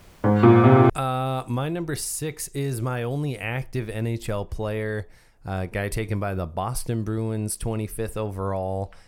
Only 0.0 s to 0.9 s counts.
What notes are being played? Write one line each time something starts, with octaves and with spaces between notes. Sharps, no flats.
G#2
A#2
C3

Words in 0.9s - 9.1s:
Uh, my number six is my only active NHL player, uh, guy taken by the Boston Bruins, 25th overall